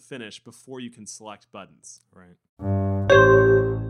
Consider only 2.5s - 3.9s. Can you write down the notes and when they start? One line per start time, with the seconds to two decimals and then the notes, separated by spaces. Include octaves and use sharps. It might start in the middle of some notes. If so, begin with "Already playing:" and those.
2.60 G2
3.10 A1 G4 C5 C#5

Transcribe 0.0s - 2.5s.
finish before you can select buttons. Right.